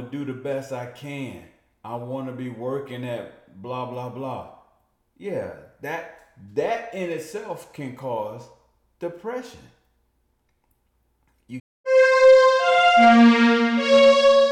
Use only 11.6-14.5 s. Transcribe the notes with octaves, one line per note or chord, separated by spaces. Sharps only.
C5
F5
A#3
C#5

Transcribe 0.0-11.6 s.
gonna do the best I can. I want to be working at blah blah blah. Yeah, that that in itself can cause depression. You